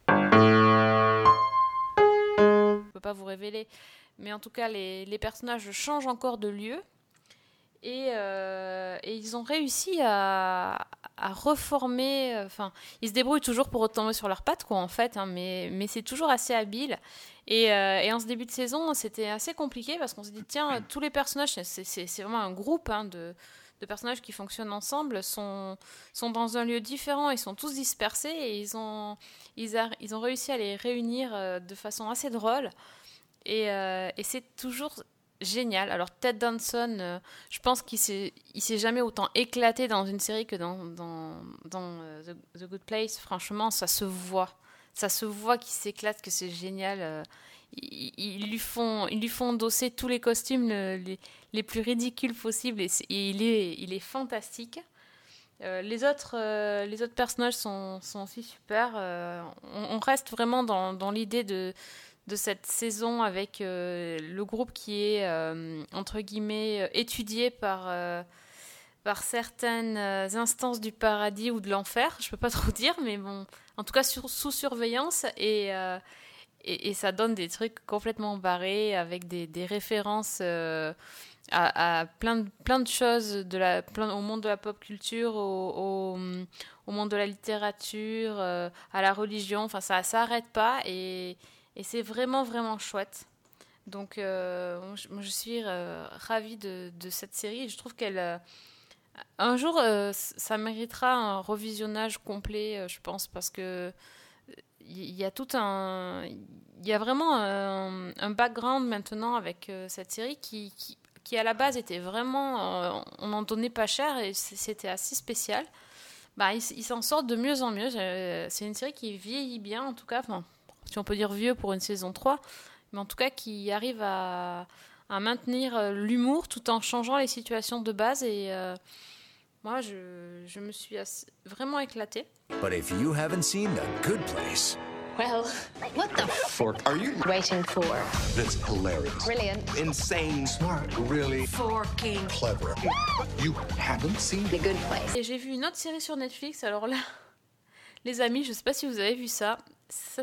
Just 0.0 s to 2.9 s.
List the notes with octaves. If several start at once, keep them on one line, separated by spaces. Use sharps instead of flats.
G1
A2
C6
G#4
G#3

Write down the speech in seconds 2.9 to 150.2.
peux pas vous révéler. Mais en tout cas, les personnages changent encore de lieu. Et, euh, et ils ont réussi à, à reformer. Enfin, ils se débrouillent toujours pour retomber sur leurs pattes, quoi, en fait. hein, mais mais c'est toujours assez habile. Et, euh, et en ce début de saison, c'était assez compliqué parce qu'on s'est dit, tiens, tous les personnages, c'est- vraiment un groupe hein, de, de personnages qui fonctionnent ensemble, sont, sont dans un lieu différent, ils sont tous dispersés et ils ont, ils a- ils ont réussi à les réunir euh, de façon assez drôle. Et, euh, et c'est toujours génial. Alors Ted Danson, euh, je pense qu'il s'est, il s'est jamais autant éclaté dans une série que dans, dans, euh, The, Good Place. Franchement, ça se voit. Ça se voit qu'il s'éclate, que c'est génial. euh, Ils, lui font, ils lui font endosser tous les costumes le- les, plus ridicules possibles et, il, est, il est fantastique. Les, autres, les autres personnages sont, sont aussi super. on, on reste vraiment dans, dans l'idée de, de cette saison avec euh, le groupe qui est, euh, entre guillemets, euh, étudié par, par certaines instances du paradis ou de l'enfer. Je peux pas trop dire, mais bon, en tout cas sous surveillance. Et, et, ça donne des trucs complètement barrés avec des, références à, plein, de, plein de choses de la, plein, au monde de la pop culture, au, au, monde de la littérature, à la religion. Enfin, ça s'arrête pas et, et c'est vraiment, vraiment chouette. Donc, euh, je- suis euh, ravie de, cette série. Je trouve qu'elle. euh, un jour, euh, ça méritera un revisionnage complet, je pense, parce que il y a tout un il y a vraiment un, un background maintenant avec cette série qui, qui à la base était vraiment on en donnait pas cher et c'était assez spécial bah ils s'en sortent de mieux en mieux c'est une série qui vieillit bien en tout cas enfin si on peut dire vieux pour une saison 3 mais en tout cas qui arrive à à maintenir euh, l'humour tout en changeant les situations de base et euh, moi je, je me suis assez- vraiment éclatée But if you haven't seen The Good Place, Well, what the fork are you? waiting for? That's hilarious. Brilliant. Insane. Smart. Really Forking. clever. You haven't seen The Good Place. Et j'ai vu une autre série sur Netflix, alors là, les amis, je sais pas si vous avez vu ça, ça